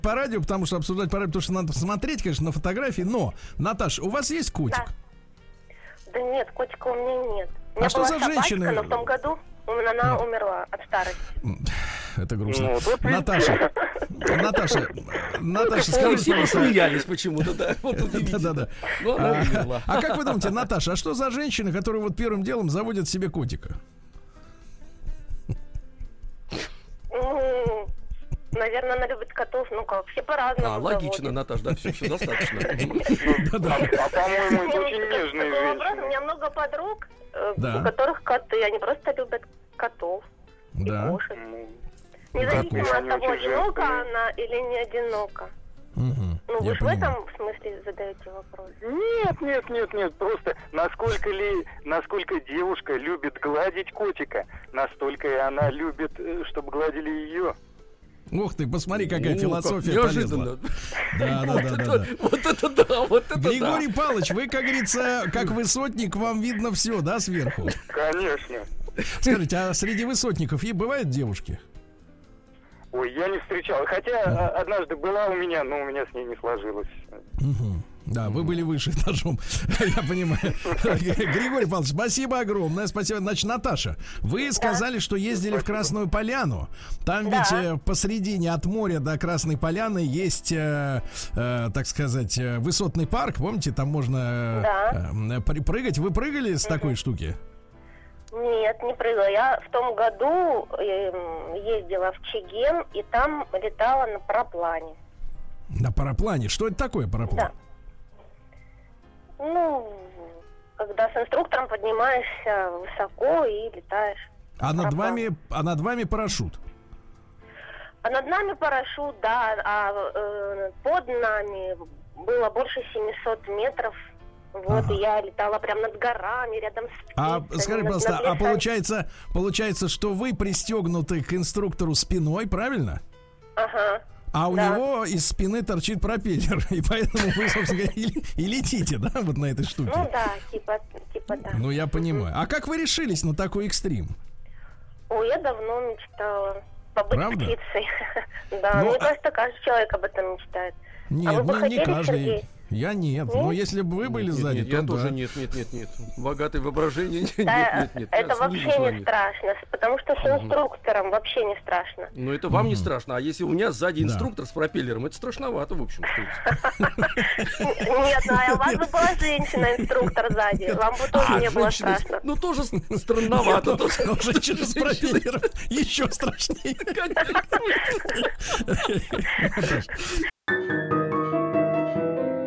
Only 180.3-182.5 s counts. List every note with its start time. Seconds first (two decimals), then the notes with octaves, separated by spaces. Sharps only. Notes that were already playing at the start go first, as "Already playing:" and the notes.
180.48 F#3 A6
180.69 D#3 G#6
180.91 D#3 D#6
181.11 D#3 C#6
181.32 E4 E5
181.53 D#3 E5
181.74 D#4 E5
181.95 E3
182.17 C4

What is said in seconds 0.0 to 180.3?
по радио, потому что обсуждать по радио, потому что надо посмотреть, конечно, на фотографии. Но, Наташ, у вас есть котик? Да. Да нет, котика у меня нет. У А меня что была за собачка, женщины? но в том году она умерла от старости. Это грустно. Ну. Наташа, Наташа, Наташа, скажите, все пожалуйста, посмеялись почему-то, да. Вот Да, удивительно. да, да. Ну, А, а как вы думаете, Наташа, а что за женщины, которые вот первым делом заводят себе котика? М, Наверное, она любит котов. Ну как, все по-разному А, логично, заводят. Наташ, да, все, все достаточно. А, а, по-моему, это очень нежные вопрос. У женщины. меня много подруг, э, у которых коты. Они просто любят котов и Да. кошек. Ну, Независимо от того, одинока она или не одинока. Мгм, Ну, вы в понимаю. этом смысле задаете вопрос? Нет, нет, нет, нет, просто насколько ли, насколько девушка любит гладить котика, настолько и она любит, э, чтобы гладили ее. Ух ты, посмотри, какая О, философия как неожиданно. полезла. Да, да, Вот да, да, это- да. Вот это да, вот это да. Григорий Павлович, вы, как говорится, как высотник, вам видно все, да, сверху? Конечно. Скажите, а среди высотников и бывают девушки? Ой, я не встречал. Хотя а, однажды была у меня, но у меня с ней не сложилось. Мгм. Да, вы были выше этажом, я понимаю. Григорий Павлович, спасибо огромное, спасибо. Значит, Наташа, вы сказали, что ездили в Красную Поляну. Там Да. ведь э, посредине от моря до Красной Поляны есть, э, э, так сказать, высотный парк. Помните, там можно э, э, прыгать. Вы прыгали с такой штуки? Нет, не прыгала. Я в том году эм, ездила в Чегем и там летала на параплане. На параплане. Что это такое параплан? Да. Ну, когда с инструктором поднимаешься высоко и летаешь. А над Параплан. вами, а над вами парашют. А над нами парашют, да, а э, под нами было больше 700 метров. Вот, Ага. и я летала прям над горами, рядом с А скажи, пожалуйста, а получается, получается, что вы пристегнуты к инструктору спиной, правильно? Ага. А у Да. него из спины торчит пропеллер, и поэтому вы, собственно говоря, и, и летите, да, вот на этой штуке. Ну да, типа, типа да. Ну, я понимаю. А как вы решились на такой экстрим? Ой, я давно мечтала побыть Правда? птицей. да, Ну, мне а- кажется, каждый человек об этом мечтает. Нет, вы бы не, не хотели, каждый. Сергей? Я нет. Нет? Но если бы вы были Нет, сзади, нет, то я да. тоже нет, нет, нет, нет. Богатое воображение. Нет, нет, нет. это вообще не страшно, потому что с инструктором вообще не страшно. Ну, это вам не страшно. А если у меня сзади инструктор с пропеллером, это страшновато, в общем. Нет, ну а у вас бы была женщина-инструктор сзади, вам бы тоже А, не было страшно. Ну, тоже странновато. тоже. Но женщина с пропеллером еще страшнее.